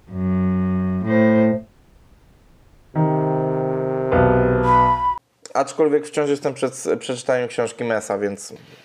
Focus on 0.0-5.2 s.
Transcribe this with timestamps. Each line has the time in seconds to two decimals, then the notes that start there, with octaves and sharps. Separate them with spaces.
0.11 F#2
1.04 A2 C5
2.95 C3 D#3
4.12 B1 B3
4.65 B5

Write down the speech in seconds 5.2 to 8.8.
aczkolwiek wciąż jestem przed przeczytaniem książki Mesa, więc